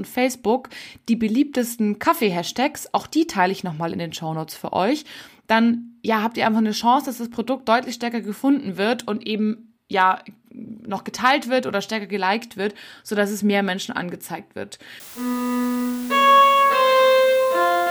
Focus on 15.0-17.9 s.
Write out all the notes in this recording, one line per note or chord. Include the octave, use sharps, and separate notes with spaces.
B3
C#5
C5
F4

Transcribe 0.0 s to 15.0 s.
und Facebook, die beliebtesten Kaffee-Hashtags. Auch die teile ich nochmal in den Show Notes für euch. Dann, ja, habt ihr einfach eine Chance, dass das Produkt deutlich stärker gefunden wird und eben ja noch geteilt wird oder stärker geliked wird, so dass es mehr Menschen angezeigt wird.